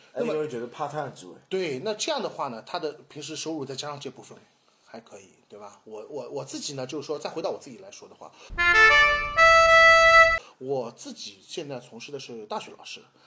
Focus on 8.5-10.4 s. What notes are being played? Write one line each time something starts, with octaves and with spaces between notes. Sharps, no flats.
F4
A4
D5
E5
E5